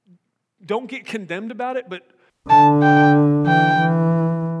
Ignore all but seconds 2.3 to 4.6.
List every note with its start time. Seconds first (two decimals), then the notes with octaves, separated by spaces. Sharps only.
2.50 D3 A5
2.82 G5
3.46 E3 G5
3.78 E3